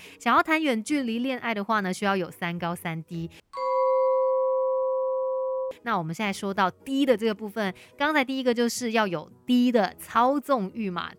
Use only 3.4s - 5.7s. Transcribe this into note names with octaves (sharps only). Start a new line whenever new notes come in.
C5 B5 C#6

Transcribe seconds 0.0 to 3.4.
想要谈远距离恋爱的话呢，需要有三高三低。